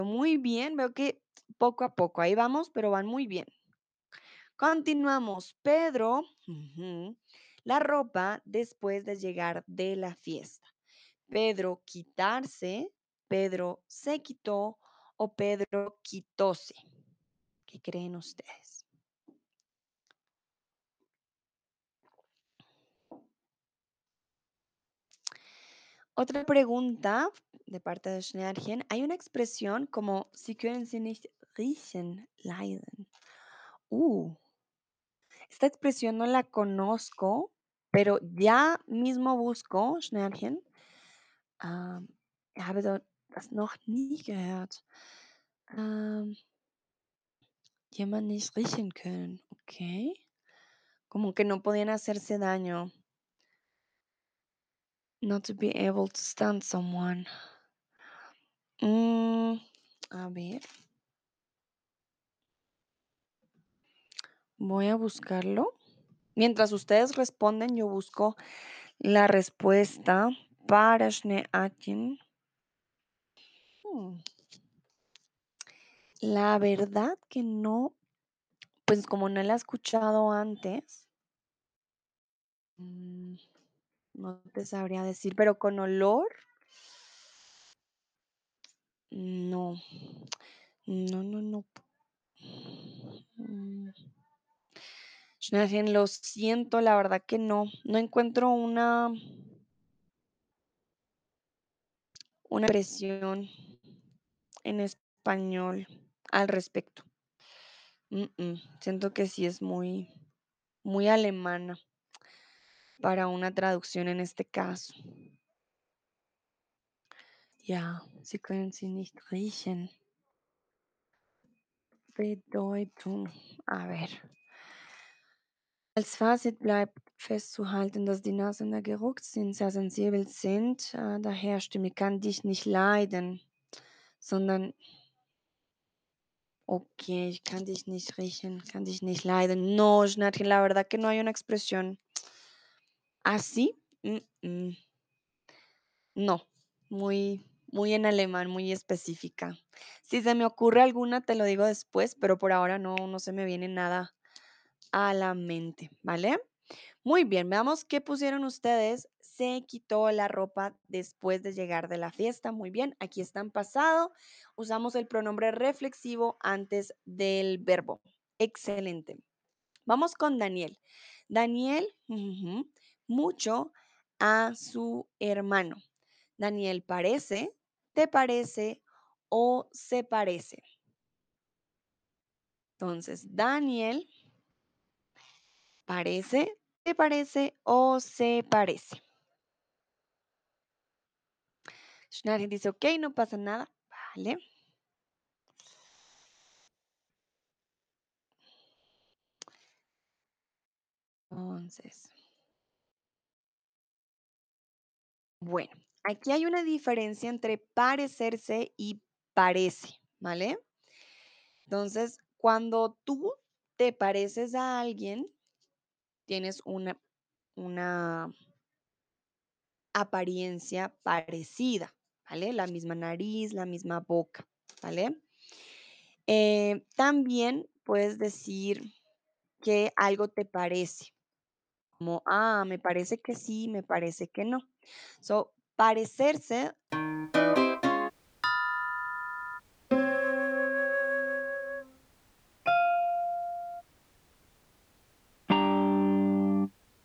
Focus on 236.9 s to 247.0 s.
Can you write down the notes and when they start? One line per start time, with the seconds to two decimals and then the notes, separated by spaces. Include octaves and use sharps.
236.92 D#3
237.34 E3 D#4 B4 D5
237.56 C4 E4 G4 C5
237.83 G#3 C#4 F4
238.44 B5 D#6 F6 A6
239.91 C4 C#5
242.66 F5 F6 D#7
245.50 G2 D4 G4 A#5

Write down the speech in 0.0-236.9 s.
muy bien. Veo que poco a poco, ahí vamos, pero van muy bien. Continuamos. Pedro, la ropa después de llegar de la fiesta. Pedro quitarse, Pedro se quitó o Pedro quitóse. ¿Qué creen ustedes? Otra pregunta de parte de Schneerchen. Hay una expresión como Sie können sie nicht riechen, leiden. Uh, esta expresión no la conozco, pero ya mismo busco, Schneerchen. Ähm, habe da- das noch nie gehört. Ähm, jemand nicht riechen können, okay. Como que no podían hacerse daño. Not to be able to stand someone. Mm, a ver. Voy a buscarlo. Mientras ustedes responden, yo busco la respuesta para Schneeatin. Hmm. La verdad que no, pues como no la he escuchado antes, mm, no te sabría decir, pero con olor, no. No, no, no. Mm. Lo siento, la verdad que no. No encuentro una, una expresión en español al respecto. Mm, mm, Siento que sí es muy, muy alemana para una traducción en este caso. Ja, Sie können sie nicht riechen. Bedeutung. A ver. Als Fazit bleibt festzuhalten, dass die Nase und der Geruchssinn sehr sensibel sind. Äh, daher Stimme kann dich nicht leiden, sondern ok, ich kann dich nicht riechen, kann dich nicht leiden. No, Schnattchen, la verdad que no hay una expresión así. No, muy, muy en alemán, muy específica. Si se me ocurre alguna, te lo digo después, pero por ahora no, no se me viene nada a la mente, ¿vale? Muy bien, veamos qué pusieron ustedes. Se quitó la ropa después de llegar de la fiesta. Muy bien, aquí está en pasado. Usamos el pronombre reflexivo antes del verbo. Excelente. Vamos con Daniel. Daniel, mucho a su hermano. Daniel parece, te parece o se parece. Entonces, Daniel parece, te parece o se parece. Schneider dice, ok, no pasa nada. Vale. Entonces, bueno, aquí hay una diferencia entre parecerse y parece, ¿vale? Entonces, cuando tú te pareces a alguien, tienes una, una apariencia parecida, ¿vale? La misma nariz, la misma boca, ¿vale? Eh, también puedes decir que algo te parece, como, ah, me parece que sí, me parece que no. So, parecerse,